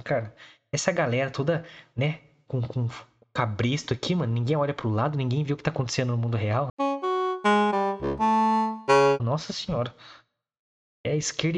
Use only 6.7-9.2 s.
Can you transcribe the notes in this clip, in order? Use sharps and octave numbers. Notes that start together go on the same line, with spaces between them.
C#4
F#4
G#3
G3
C#2
A3
C#3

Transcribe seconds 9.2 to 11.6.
Nossa senhora. É esquerda